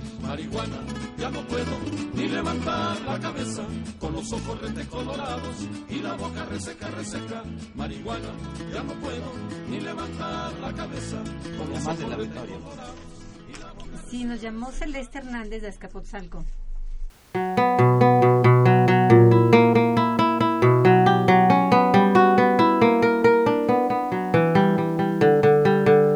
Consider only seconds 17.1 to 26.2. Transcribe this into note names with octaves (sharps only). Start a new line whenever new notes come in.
F#3
B3
B2
B3
B2
B2
F#3
F#3
A#2
E4
A#3
A#3
E4
E4
E4
B2
F#3
G4
F#3
C#4
B3
G3
F#4
B3
E4
A#3
A#4
A#4
D4
B3
B3
F#3
E3
G3
G3
G3
D3
D3
G3
D3